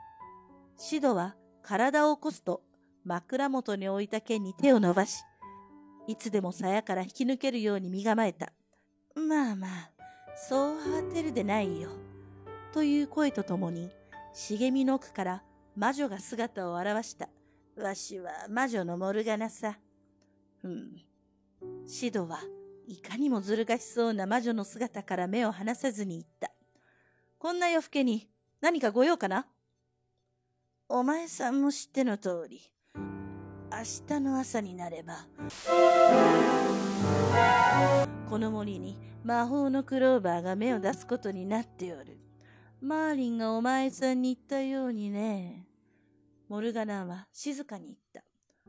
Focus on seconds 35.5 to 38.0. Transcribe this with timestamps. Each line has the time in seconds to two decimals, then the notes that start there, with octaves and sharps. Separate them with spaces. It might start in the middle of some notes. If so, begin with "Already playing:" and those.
35.67 F4 C5 E5 F5
36.07 E3 A3 B3 C4 G4 G#4
36.62 G3
36.99 G2 B2 D3 D#3 G3
37.32 B4 F5 F#5 G#5 A#5 B5
37.70 B2 C#4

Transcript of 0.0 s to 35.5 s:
シドは体を起こすと枕元に置いた剣に手を伸ばし、いつでも鞘から引き抜けるように身構えた。まあまあ、そう慌てるでないよ。という声とともに、茂みの奥から魔女が姿を現した。わしは魔女のモルガナさ。うん。シドはいかにもずる賢そうな魔女の姿から目を離さずに言った。こんな夜更けに何かご用かな？お前さんも知っての通り、明日の朝になれば、